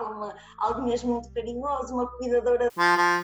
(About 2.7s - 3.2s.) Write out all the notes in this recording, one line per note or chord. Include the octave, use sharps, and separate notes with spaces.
F3
F3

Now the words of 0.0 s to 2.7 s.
uma, algo mesmo muito carinhoso, uma cuidadora